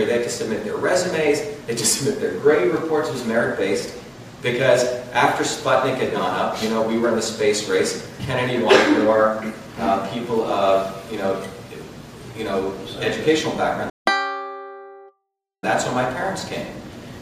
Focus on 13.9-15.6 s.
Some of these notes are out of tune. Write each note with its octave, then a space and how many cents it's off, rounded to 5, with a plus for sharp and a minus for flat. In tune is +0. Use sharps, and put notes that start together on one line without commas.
C#4 +0 G4 +5